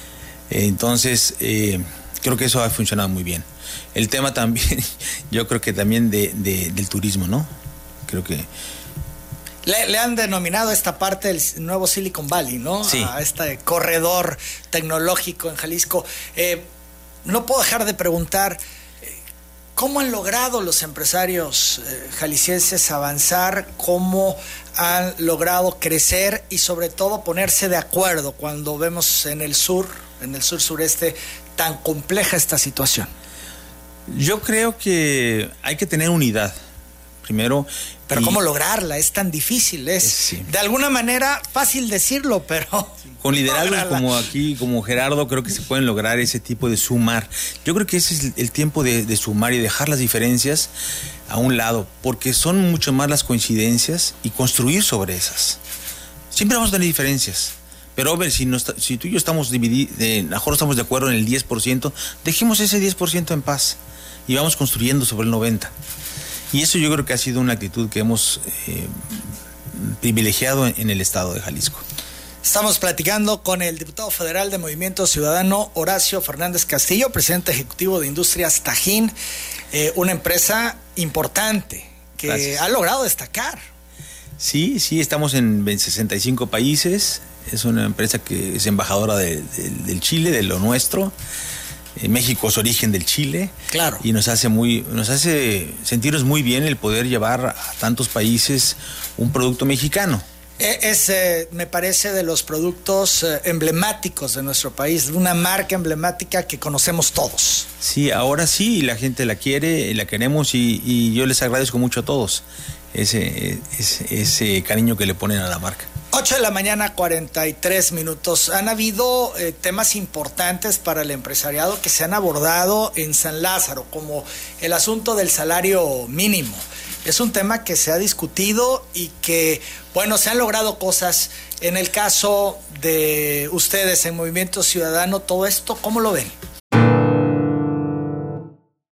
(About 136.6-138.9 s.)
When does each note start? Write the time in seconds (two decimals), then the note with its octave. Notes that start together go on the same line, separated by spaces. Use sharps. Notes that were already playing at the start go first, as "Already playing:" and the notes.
136.72 G2 A#2 D3 E3 D4 B4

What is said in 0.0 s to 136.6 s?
Entonces, eh, creo que eso ha funcionado muy bien. El tema también, yo creo que también de, del turismo, ¿no? Creo que le, han denominado esta parte del nuevo Silicon Valley, ¿no? Sí. A este corredor tecnológico en Jalisco. Eh, no puedo dejar de preguntar, eh, ¿cómo han logrado los empresarios eh, jaliscienses avanzar? ¿Cómo han logrado crecer y sobre todo ponerse de acuerdo cuando vemos en el sur, en el sur sureste, tan compleja esta situación? Yo creo que hay que tener unidad primero. Pero ¿cómo lograrla? Es tan difícil, es de alguna manera fácil decirlo, pero... Con liderazgos como aquí, como Gerardo, creo que se pueden lograr ese tipo de sumar. Yo creo que ese es el tiempo de, sumar y dejar las diferencias a un lado, porque son mucho más las coincidencias y construir sobre esas. Siempre vamos a tener diferencias. Pero, ver, si, si tú y yo estamos divididos, mejor estamos de acuerdo en el 10%, dejemos ese 10% en paz y vamos construyendo sobre el 90%. Y eso yo creo que ha sido una actitud que hemos eh, privilegiado en el estado de Jalisco. Estamos platicando con el diputado federal de Movimiento Ciudadano, Horacio Fernández Castillo, presidente ejecutivo de Industrias Tajín, eh, una empresa importante que ha logrado destacar. Sí, sí, estamos en 65 países, es una empresa que es embajadora del Chile, de lo nuestro. Eh, México es origen del Chile. Claro. Y nos hace muy, nos hace sentirnos muy bien el poder llevar a tantos países un producto mexicano. E, es, eh, me parece, de los productos eh, emblemáticos de nuestro país, una marca emblemática que conocemos todos. Sí, ahora sí, la gente la quiere, la queremos y, y yo les agradezco mucho a todos ese, ese, ese cariño que le ponen a la marca. 8 de la mañana, 43 minutos. Han habido eh, temas importantes para el empresariado que se han abordado en San Lázaro, como el asunto del salario mínimo. Es un tema que se ha discutido y que, bueno, se han logrado cosas. En el caso de ustedes en Movimiento Ciudadano, todo esto, ¿cómo lo ven?